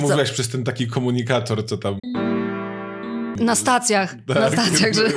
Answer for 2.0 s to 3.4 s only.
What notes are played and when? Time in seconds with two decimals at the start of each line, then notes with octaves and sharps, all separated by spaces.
2.03 B3
2.14 A2 E3 G3 A#3
3.03 A#3